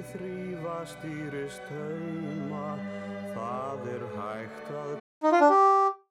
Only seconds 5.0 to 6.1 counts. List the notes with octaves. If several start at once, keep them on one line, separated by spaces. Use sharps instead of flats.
D#4
F4
D4
G4